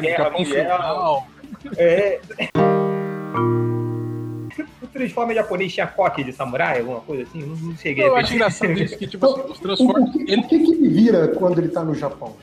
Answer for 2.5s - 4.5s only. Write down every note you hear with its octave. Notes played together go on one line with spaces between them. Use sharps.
D#3 G3 G4 F5
A#2 B3 F4